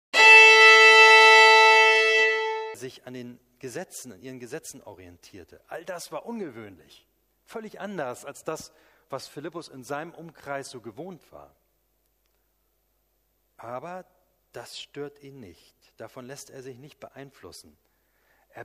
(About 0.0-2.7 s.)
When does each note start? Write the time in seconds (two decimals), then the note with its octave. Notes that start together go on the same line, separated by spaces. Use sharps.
0.14 A4 E5